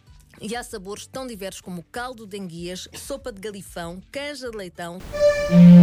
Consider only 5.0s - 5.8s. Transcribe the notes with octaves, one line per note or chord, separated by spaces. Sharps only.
D5
F3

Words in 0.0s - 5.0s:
E há sabores tão diversos como caldo de enguias, sopa de galifão, canja de leitão,